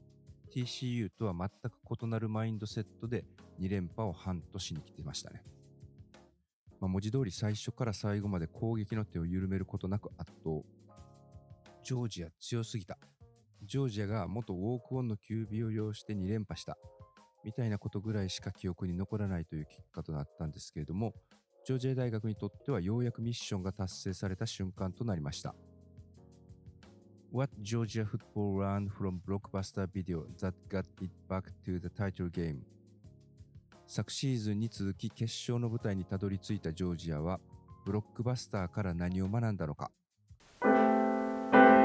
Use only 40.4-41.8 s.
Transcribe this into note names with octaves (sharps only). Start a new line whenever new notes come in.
A3 C4 G4 B4
A3 C4 G4 B4